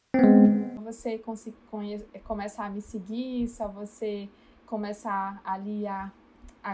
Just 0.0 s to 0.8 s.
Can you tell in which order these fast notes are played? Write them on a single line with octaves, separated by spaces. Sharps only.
C4 B3 G#3